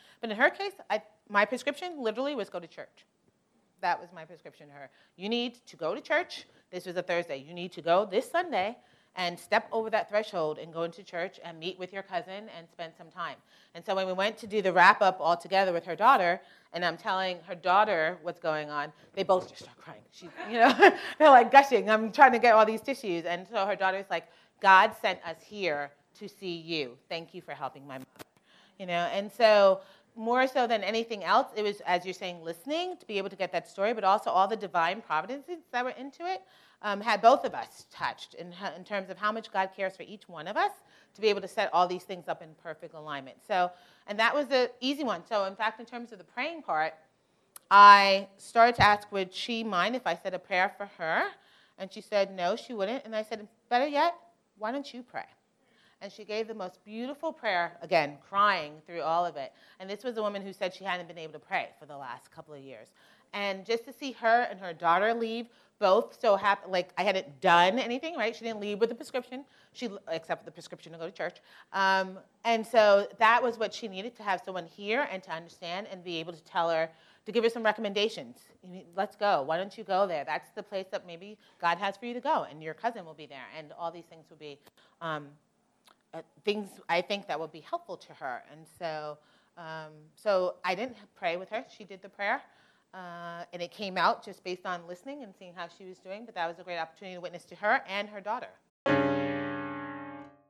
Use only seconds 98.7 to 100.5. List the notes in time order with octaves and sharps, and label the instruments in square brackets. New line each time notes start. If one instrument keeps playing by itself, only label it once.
[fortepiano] G2 C#3 C#4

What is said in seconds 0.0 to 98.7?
But in her case, I, my prescription literally was go to church. That was my prescription to her. You need to go to church. This was a Thursday. You need to go this Sunday and step over that threshold and go into church and meet with your cousin and spend some time. And so when we went to do the wrap up all together with her daughter, and I'm telling her daughter what's going on, they both just start crying. She, you know, they're like gushing. I'm trying to get all these tissues. And so her daughter's like, God sent us here to see you. Thank you for helping my mother. You know, and so more so than anything else, it was, as you're saying, listening to be able to get that story, but also all the divine providences that were into it um, had both of us touched in, in terms of how much God cares for each one of us to be able to set all these things up in perfect alignment. So, and that was an easy one. So, in fact, in terms of the praying part, I started to ask, would she mind if I said a prayer for her? And she said, no, she wouldn't. And I said, better yet, why don't you pray? And she gave the most beautiful prayer, again, crying through all of it. And this was a woman who said she hadn't been able to pray for the last couple of years. And just to see her and her daughter leave both so happy, like I hadn't done anything, right? She didn't leave with a prescription, she except the prescription to go to church. Um, and so that was what she needed to have someone here and to understand and be able to tell her to give her some recommendations. Let's go. Why don't you go there? That's the place that maybe God has for you to go, and your cousin will be there, and all these things will be um, uh, things I think that would be helpful to her. And so, um, so I didn't pray with her. She did the prayer. Uh, and it came out just based on listening and seeing how she was doing. But that was a great opportunity to witness to her and her daughter,